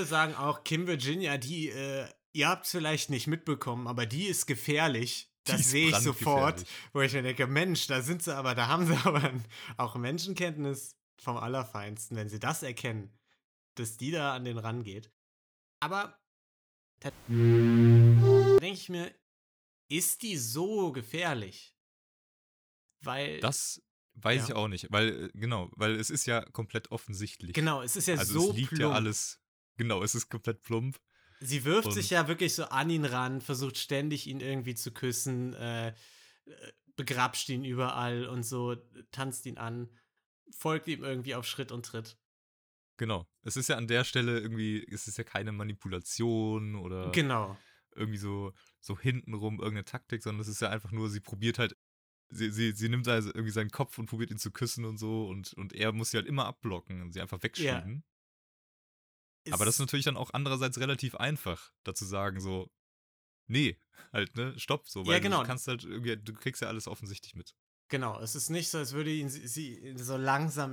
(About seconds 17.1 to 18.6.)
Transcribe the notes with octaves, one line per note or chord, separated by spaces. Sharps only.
A#2
G4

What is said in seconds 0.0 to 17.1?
sagen auch, Kim Virginia, die, äh, ihr habt es vielleicht nicht mitbekommen, aber die ist gefährlich. Das sehe ich sofort, wo ich mir denke, Mensch, da sind sie aber, da haben sie aber auch Menschenkenntnis vom Allerfeinsten, wenn sie das erkennen, dass die da an den rangeht. Aber da